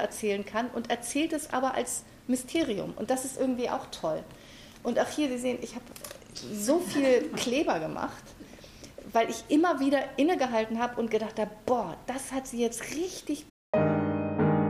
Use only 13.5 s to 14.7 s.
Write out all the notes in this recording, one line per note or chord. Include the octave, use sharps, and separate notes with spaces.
G2 D#3 G#3 D#5
G2 D#3 G#3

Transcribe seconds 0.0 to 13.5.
erzählen kann und erzählt es aber als Mysterium. Und das ist irgendwie auch toll. Und auch hier, Sie sehen, ich habe so viel Kleber gemacht, weil ich immer wieder innegehalten habe und gedacht habe, boah, das hat sie jetzt richtig